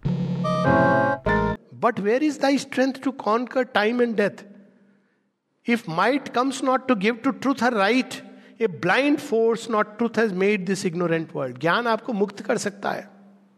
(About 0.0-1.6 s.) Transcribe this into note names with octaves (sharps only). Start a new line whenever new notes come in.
C#3 F3 F#3
D#5 D6
A2 C3 C#4 C5
A1 G#3 A#4 A6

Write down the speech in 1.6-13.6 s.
but where is thy strength to conquer time and death if might comes not to give to truth her right a blind force not truth has made this ignorant world ज्ञान आपको मुक्त कर सकता है।